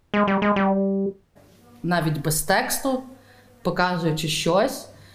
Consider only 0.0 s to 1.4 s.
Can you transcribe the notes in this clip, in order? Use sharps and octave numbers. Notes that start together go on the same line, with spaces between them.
G#3
G3
G#3
G3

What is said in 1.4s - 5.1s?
навіть без тексту показуючи щось